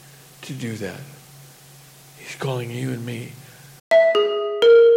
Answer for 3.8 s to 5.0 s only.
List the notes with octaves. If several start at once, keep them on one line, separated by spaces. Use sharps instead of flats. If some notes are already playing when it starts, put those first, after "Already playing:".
E5
G#4
A#4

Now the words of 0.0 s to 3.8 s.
to do that. He's calling you and me